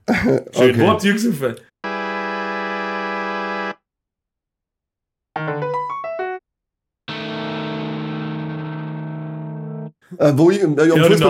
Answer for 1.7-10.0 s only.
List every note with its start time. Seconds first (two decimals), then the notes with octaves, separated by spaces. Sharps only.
1.84 G3 E4 G#4 B4 D5
5.36 D#3
5.47 D3
5.62 B4
5.74 B5
5.90 C#6
6.04 E5
6.19 F#4
7.09 D#3 A3